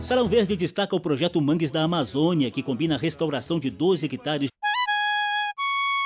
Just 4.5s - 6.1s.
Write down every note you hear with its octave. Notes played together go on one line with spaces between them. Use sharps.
G#5
B5
G#5
C#6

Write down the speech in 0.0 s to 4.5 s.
Salão Verde destaca o projeto Mangues da Amazônia, que combina a restauração de 12 hectares